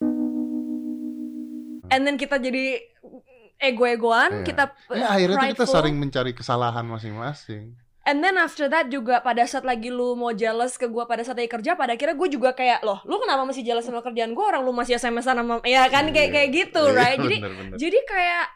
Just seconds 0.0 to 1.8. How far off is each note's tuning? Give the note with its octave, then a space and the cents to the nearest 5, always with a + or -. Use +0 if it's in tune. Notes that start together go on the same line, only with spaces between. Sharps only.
B3 +0 D#4 -30